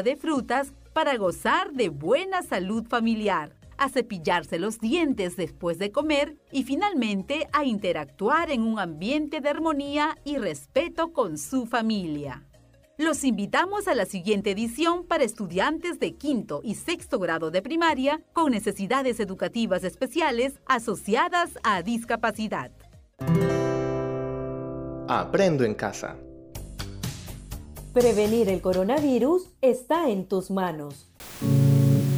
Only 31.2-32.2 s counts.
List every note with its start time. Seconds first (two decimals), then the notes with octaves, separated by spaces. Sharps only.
31.42 A2 C#3 F#3 A3 C#4
32.00 C#3 F#3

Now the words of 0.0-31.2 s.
de frutas para gozar de buena salud familiar a cepillarse los dientes después de comer y finalmente a interactuar en un ambiente de armonía y respeto con su familia. Los invitamos a la siguiente edición para estudiantes de quinto y sexto grado de primaria con necesidades educativas especiales asociadas a discapacidad. Aprendo en casa. Prevenir el coronavirus está en tus manos.